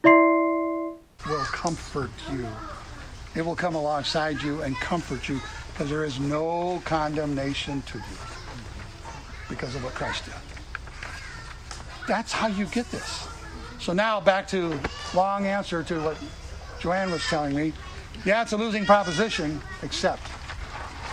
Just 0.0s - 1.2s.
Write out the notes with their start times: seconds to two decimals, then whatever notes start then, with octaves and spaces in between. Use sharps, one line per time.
0.04 E4 D5 E5 C6 C7